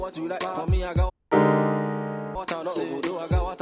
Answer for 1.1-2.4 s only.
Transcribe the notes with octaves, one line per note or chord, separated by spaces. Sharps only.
D3 G#3 D#4 G4 A#4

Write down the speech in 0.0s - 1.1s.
what you like. For me, I got